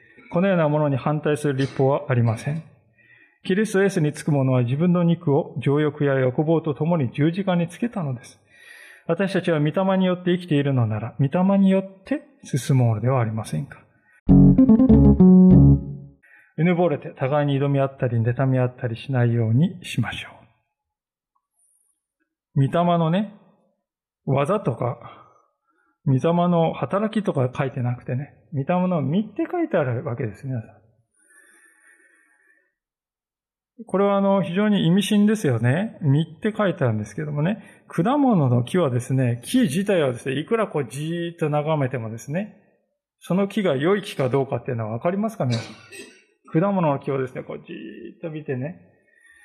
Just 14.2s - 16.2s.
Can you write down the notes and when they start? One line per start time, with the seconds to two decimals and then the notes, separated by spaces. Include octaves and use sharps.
14.29 F#1 F#2 C#3
14.58 C4
14.69 A3
14.79 C4
14.89 C#2 C#3 A3
15.05 G#3
15.20 F#3
15.50 C#2 C#3